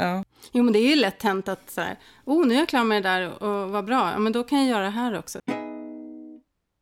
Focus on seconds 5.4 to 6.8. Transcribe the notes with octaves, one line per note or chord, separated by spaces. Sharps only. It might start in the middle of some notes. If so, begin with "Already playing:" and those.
B3 D#4 G#4 D#5 E5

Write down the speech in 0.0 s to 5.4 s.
Ja. Jo, men det är ju lätt hänt att så här, oh, nu är jag klar med det där och vad bra, ja, men då kan jag göra det här också.